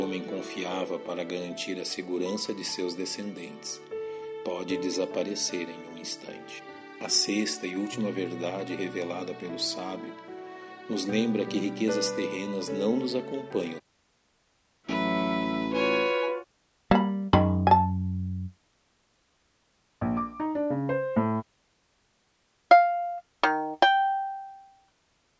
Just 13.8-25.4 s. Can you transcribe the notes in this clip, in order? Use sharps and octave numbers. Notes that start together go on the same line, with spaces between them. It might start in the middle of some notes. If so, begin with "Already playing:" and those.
A1 F#3 B4 E5
F4 F#4 B4 C#5 G#5
G3 A#3 B5
F#2 D#3 G#3 B5
G#5 A5
A#1
D6
D#4
D4
C#3
C5
A2
F5
D#3
G5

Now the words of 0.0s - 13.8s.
homem confiava para garantir a segurança de seus descendentes pode desaparecer em um instante. A sexta e última verdade revelada pelo sábio nos lembra que riquezas terrenas não nos acompanham